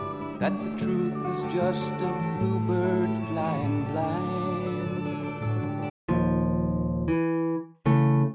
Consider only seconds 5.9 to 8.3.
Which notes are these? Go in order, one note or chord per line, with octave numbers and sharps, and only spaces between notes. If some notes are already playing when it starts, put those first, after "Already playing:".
D#1 D#2 F3
E3
C#3 E3 A3